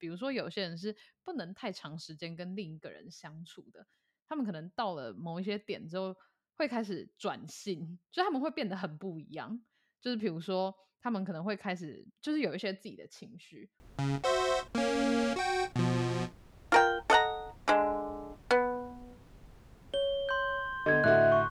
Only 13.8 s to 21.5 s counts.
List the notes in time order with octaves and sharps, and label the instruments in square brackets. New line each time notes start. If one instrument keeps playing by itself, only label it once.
[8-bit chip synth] C#3
F#4 C5 E5
A#3 C#4
F#4 G5
B2 F3
[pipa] F4 A#4 G5
A4 D#5 F#5 A#5
D3 G#3
B3
[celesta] C#5 [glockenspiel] G7
[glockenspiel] C6 G6
[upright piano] D3 B3 [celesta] D#5 G#6
[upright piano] A2 D3 F#4 [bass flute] E5 [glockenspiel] F#6
[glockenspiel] C#6